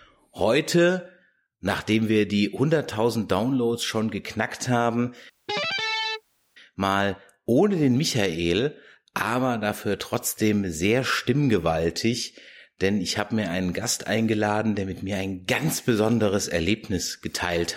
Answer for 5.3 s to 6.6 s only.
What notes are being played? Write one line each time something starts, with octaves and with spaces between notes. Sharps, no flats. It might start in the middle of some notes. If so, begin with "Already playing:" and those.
G#4
D5
E5
G5
A4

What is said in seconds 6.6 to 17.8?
mal ohne den Michael, aber dafür trotzdem sehr stimmgewaltig, denn ich habe mir einen Gast eingeladen, der mit mir ein ganz besonderes Erlebnis geteilt